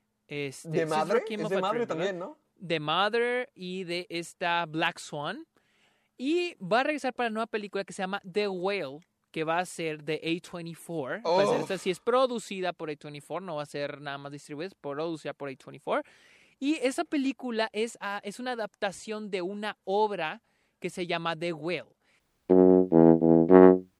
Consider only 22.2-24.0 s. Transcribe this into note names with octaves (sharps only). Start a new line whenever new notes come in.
F#2
E2
E2
F#2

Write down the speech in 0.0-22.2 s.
Este, ¿De es madre? Es of de a madre también, ¿no? de Mother y de esta Black Swan. Y va a regresar para la nueva película que se llama The Whale, que va a ser de A24. Va a ser- Oh. esta sí es producida por A24, no va a ser nada más distribuida, es producida por A24. Y esa película es, ah, es una adaptación de una obra que se llama The Whale,